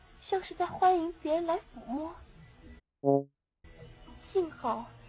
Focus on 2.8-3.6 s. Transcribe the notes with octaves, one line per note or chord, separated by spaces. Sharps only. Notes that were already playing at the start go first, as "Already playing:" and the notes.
C#3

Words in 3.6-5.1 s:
幸好